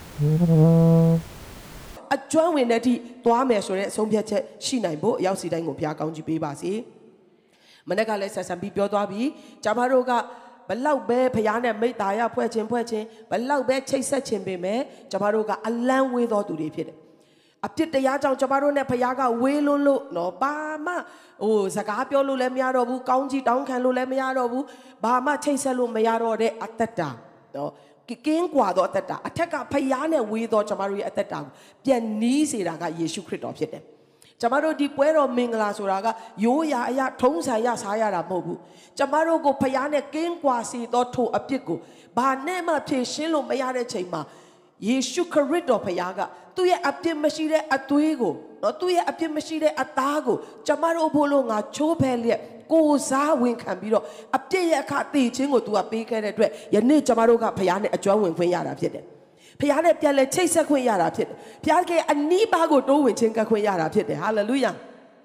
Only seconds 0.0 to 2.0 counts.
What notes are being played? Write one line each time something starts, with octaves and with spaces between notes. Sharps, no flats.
D3
D#3
F3
E3
D#3
E3